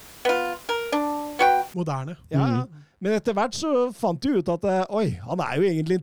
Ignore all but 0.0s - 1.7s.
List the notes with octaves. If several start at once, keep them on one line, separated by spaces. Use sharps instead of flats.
B3 F4
A#4
D4
B3 F#4 G5